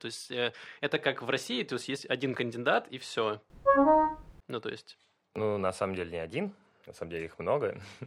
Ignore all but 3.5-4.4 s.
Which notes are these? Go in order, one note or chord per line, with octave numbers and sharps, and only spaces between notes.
C#5
C#4
D#4